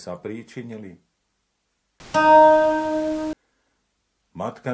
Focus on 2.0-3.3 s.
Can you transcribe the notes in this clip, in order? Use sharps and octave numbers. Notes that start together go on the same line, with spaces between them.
D#4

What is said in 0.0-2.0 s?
sa príčinili.